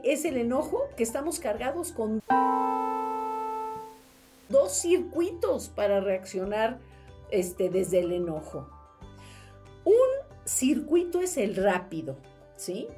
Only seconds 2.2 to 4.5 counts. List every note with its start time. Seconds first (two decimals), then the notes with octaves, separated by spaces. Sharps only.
2.30 C4 A4 A#4 G5 B5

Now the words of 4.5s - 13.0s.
dos circuitos para reaccionar este, desde el enojo. Un circuito es el rápido, ¿sí?